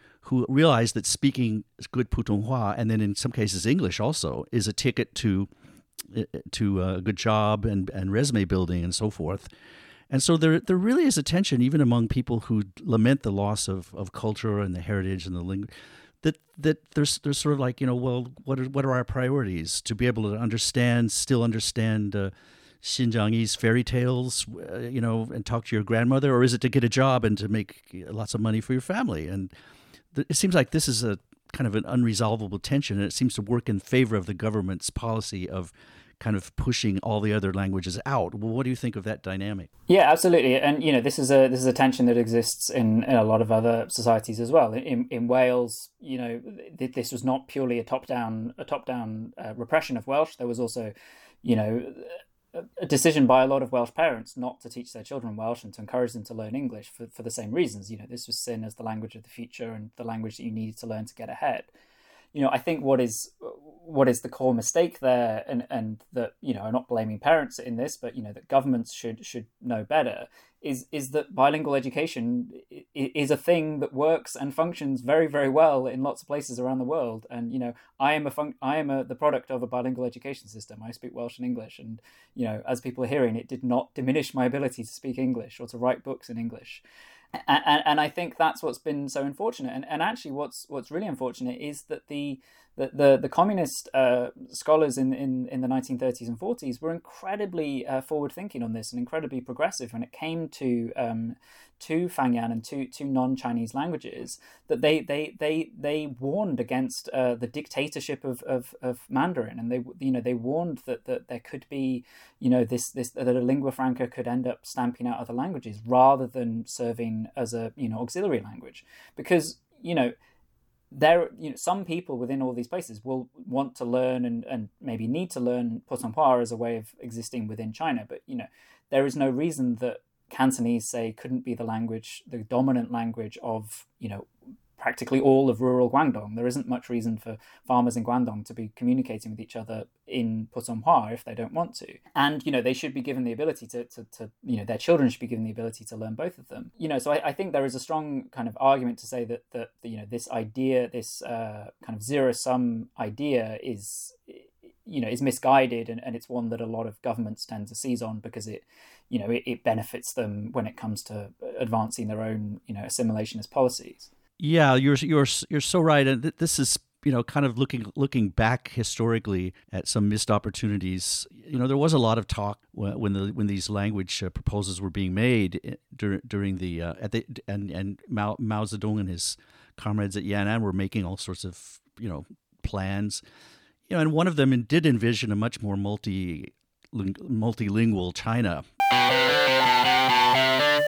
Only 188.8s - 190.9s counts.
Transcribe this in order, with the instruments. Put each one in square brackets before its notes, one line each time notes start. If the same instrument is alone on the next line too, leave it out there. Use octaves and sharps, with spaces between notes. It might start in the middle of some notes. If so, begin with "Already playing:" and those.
Already playing: [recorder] G5
[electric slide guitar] B2
[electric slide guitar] C3 [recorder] B4
[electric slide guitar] D3
[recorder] C5
[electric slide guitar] C3
[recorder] A5
[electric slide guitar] B2
[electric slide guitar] C3 [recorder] F#5
[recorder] G5
[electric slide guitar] B2 [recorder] A5
[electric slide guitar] C3 [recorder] E5
[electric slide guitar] D3 [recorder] D5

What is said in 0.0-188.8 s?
who realize that speaking good Putonghua and then in some cases English also is a ticket to uh, to a good job and, and resume building and so forth. And so there there really is a tension even among people who lament the loss of, of culture and the heritage and the language that that there's there's sort of like you know well what are, what are our priorities to be able to understand still understand uh, Xinjiangese fairy tales, uh, you know, and talk to your grandmother, or is it to get a job and to make lots of money for your family? And th- it seems like this is a kind of an unresolvable tension, and it seems to work in favor of the government's policy of kind of pushing all the other languages out. Well, what do you think of that dynamic? Yeah, absolutely. And you know, this is a this is a tension that exists in, in a lot of other societies as well. In in Wales, you know, th- this was not purely a top down a top down uh, repression of Welsh. There was also, you know, a decision by a lot of Welsh parents not to teach their children Welsh and to encourage them to learn English for, for the same reasons. You know, this was seen as the language of the future and the language that you needed to learn to get ahead. You know, I think what is what is the core mistake there, and and that you know, I'm not blaming parents in this, but you know that governments should should know better. Is is that bilingual education is a thing that works and functions very very well in lots of places around the world, and you know, I am a fun- I am a, the product of a bilingual education system. I speak Welsh and English, and you know, as people are hearing, it did not diminish my ability to speak English or to write books in English and, and I think that's what's been so unfortunate. And, and actually, what's what's really unfortunate is that the the the, the communist uh, scholars in, in in the 1930s and 40s were incredibly uh, forward thinking on this and incredibly progressive when it came to um, to Fangyan and to to non Chinese languages. That they they they they warned against uh, the dictatorship of, of, of Mandarin, and they you know they warned that that there could be you know this this that a lingua franca could end up stamping out other languages rather than serving as a you know auxiliary language because you know there you know some people within all these places will want to learn and, and maybe need to learn Putonghua as a way of existing within China but you know there is no reason that Cantonese say couldn't be the language the dominant language of you know practically all of rural Guangdong. There isn't much reason for farmers in Guangdong to be communicating with each other in Putonghua if they don't want to. And, you know, they should be given the ability to, to, to you know, their children should be given the ability to learn both of them. You know, so I, I think there is a strong kind of argument to say that, that you know, this idea, this uh, kind of zero sum idea is you know is misguided and, and it's one that a lot of governments tend to seize on because it you know it, it benefits them when it comes to advancing their own you know assimilationist policies yeah, you're you're you're so right, and this is you know kind of looking looking back historically at some missed opportunities. You know, there was a lot of talk when the when these language uh, proposals were being made eh, during during the uh, at the and and Mao, Mao Zedong and his comrades at Yan'an were making all sorts of you know plans. You know, and one of them did envision a much more multi multilingual China.